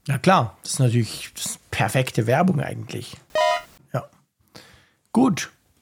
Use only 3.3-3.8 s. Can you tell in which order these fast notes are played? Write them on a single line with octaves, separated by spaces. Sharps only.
D#5 B5 F5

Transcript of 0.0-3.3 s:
Ja, ja klar, das ist natürlich das ist perfekte Werbung eigentlich.